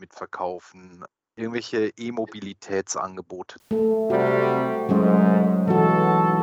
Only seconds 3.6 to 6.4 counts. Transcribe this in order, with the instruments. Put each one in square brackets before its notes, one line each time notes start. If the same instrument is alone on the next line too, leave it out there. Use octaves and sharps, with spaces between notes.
[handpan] A3 A4
[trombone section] C3 G3 [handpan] F#4
[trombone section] C2 G#2 [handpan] F#3 G#3 C#4
[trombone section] B1 A4 [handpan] E3 F#4